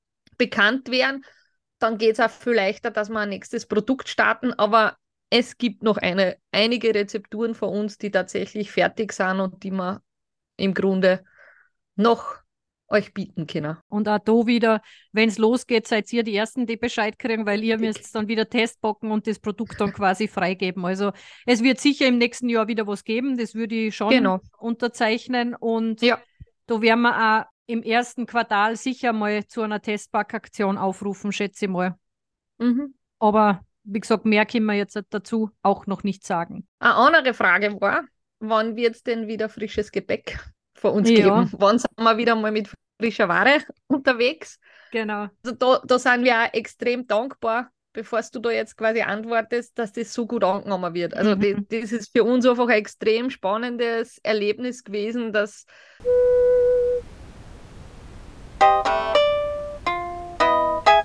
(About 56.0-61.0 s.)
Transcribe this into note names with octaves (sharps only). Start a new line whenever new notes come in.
B4
G4 C5 D#5
C3 G3 A3
D5
F4
B3 E4 D#5
G#4 E5 G#5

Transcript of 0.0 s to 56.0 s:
bekannt werden, dann geht es auch viel leichter, dass wir ein nächstes Produkt starten. Aber es gibt noch eine, einige Rezepturen von uns, die tatsächlich fertig sind und die wir im Grunde noch euch bieten können. Und auch da wieder, wenn es losgeht, seid ihr die Ersten, die Bescheid kriegen, weil ihr müsst dann wieder Testbocken und das Produkt dann quasi freigeben. Also es wird sicher im nächsten Jahr wieder was geben, das würde ich schon genau. unterzeichnen und ja. da werden wir auch im ersten Quartal sicher mal zu einer Testpackaktion aufrufen, schätze ich mal. Mhm. Aber wie gesagt, mehr können wir jetzt dazu auch noch nicht sagen. Eine andere Frage war, wann wird es denn wieder frisches Gebäck von uns Ja. geben? Wann sind wir wieder mal mit frischer Ware unterwegs? Genau. Also da, da sind wir auch extrem dankbar, bevor du da jetzt quasi antwortest, dass das so gut angenommen wird. Also Mhm. das, das ist für uns einfach ein extrem spannendes Erlebnis gewesen, dass,